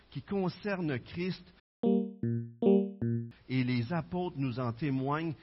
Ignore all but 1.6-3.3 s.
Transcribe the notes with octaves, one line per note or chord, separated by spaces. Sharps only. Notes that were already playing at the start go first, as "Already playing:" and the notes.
G3 A#3
A#2
G3 A#3
A#2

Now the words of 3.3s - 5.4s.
et les apôtres nous en témoignent.